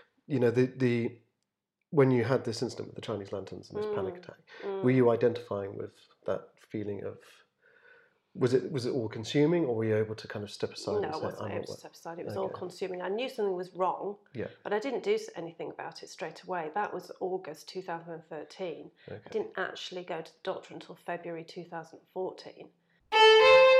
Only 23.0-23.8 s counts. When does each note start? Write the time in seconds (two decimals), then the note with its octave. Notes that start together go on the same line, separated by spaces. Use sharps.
23.13 A4
23.43 C5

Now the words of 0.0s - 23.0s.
you know the the when you had this incident with the Chinese lanterns and this panic Mm. attack, were you identifying with that feeling of? Was it was it all consuming, or were you able to kind of step aside no, I wasn't "I'm able to step aside. It was all consuming. I knew something was wrong, Yeah. but I didn't do anything about it straight away. That was August 2013. I didn't actually go to the doctor until February 2014.